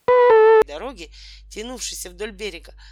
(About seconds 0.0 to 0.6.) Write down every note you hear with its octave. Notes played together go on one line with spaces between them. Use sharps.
B4
A4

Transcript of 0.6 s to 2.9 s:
дороге, тянувшейся вдоль берега,